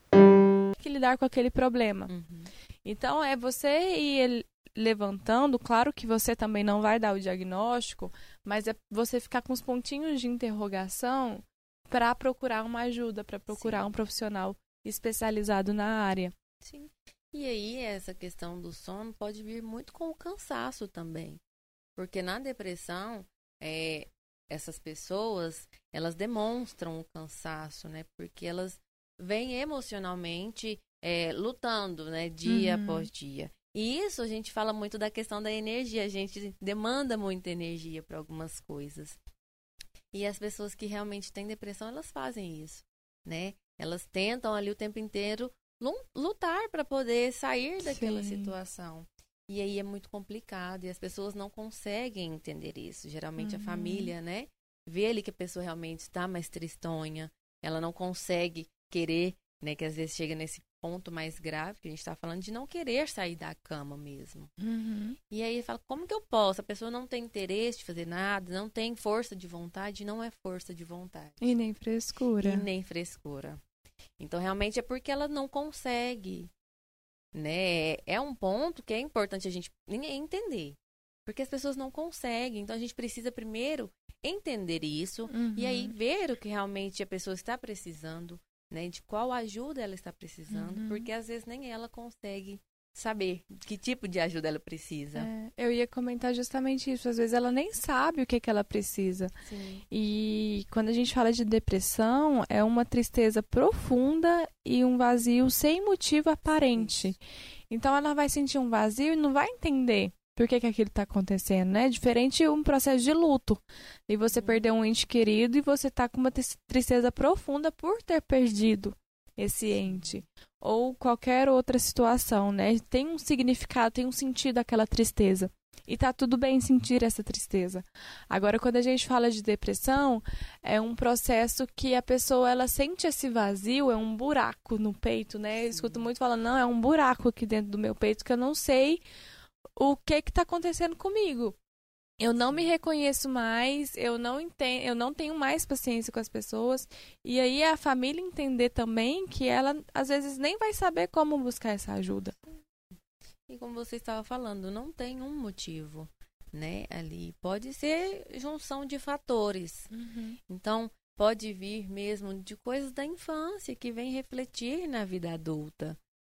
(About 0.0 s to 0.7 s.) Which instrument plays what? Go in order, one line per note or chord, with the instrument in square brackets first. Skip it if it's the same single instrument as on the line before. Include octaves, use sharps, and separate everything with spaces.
[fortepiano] G3